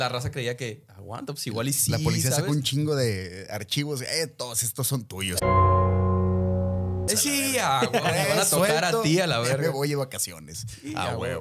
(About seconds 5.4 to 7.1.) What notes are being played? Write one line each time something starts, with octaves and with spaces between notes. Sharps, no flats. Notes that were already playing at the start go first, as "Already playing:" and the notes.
B1 F#2 A#4 C#5 C6 C7